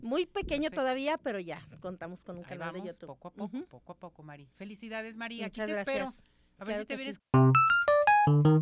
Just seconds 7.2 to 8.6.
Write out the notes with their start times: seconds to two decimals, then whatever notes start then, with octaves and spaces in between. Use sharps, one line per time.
7.34 C3
7.55 E6
7.70 F6
7.88 D5
8.07 G#5
8.27 D3
8.45 D#3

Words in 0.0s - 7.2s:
Muy pequeño Perfecto. todavía, pero ya contamos con un Ahí canal de YouTube. poco a poco, poco a poco, Mari. Felicidades, Mari. Aquí Muchas te espero. A ver Claro si te vienes sí.